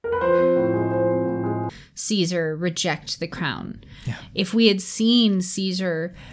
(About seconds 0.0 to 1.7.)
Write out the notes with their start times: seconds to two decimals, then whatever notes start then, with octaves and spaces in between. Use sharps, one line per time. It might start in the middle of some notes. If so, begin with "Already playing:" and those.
0.04 A#4
0.12 B4
0.21 F3 C5
0.38 C4
0.56 A2
0.74 G#3
0.91 F3 C5
1.08 C4
1.26 A2
1.44 G#3